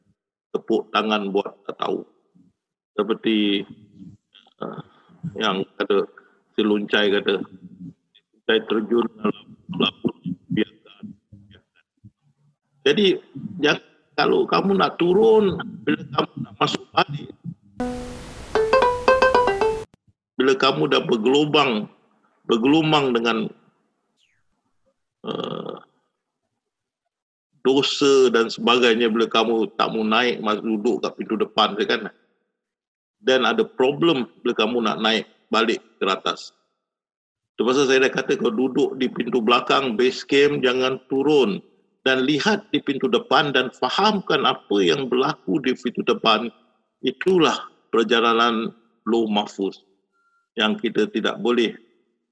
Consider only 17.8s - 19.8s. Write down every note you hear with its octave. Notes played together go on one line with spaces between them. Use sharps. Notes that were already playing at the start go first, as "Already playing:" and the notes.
Already playing: B3
A4
C5
B4
C5
C5
B4
G4
A4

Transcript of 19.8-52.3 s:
bila kamu dah bergelubang, bergelumang dengan uh, dosa dan sebagainya bila kamu tak mau naik masuk duduk kat pintu depan kan? Dan ada problem bila kamu nak naik balik ke atas. Tu pasal saya dah kata kalau duduk di pintu belakang base camp jangan turun dan lihat di pintu depan dan fahamkan apa yang berlaku di pintu depan itulah perjalanan low mahfuz yang kita tidak boleh